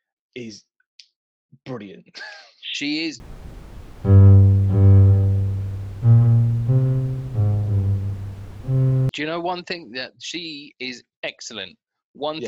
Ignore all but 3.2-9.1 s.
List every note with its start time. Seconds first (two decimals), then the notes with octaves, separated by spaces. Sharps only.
4.05 G2
4.70 G2
6.03 A#2
6.69 C3
7.34 G#2
7.68 G2
8.66 C3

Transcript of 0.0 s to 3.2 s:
is brilliant. She is.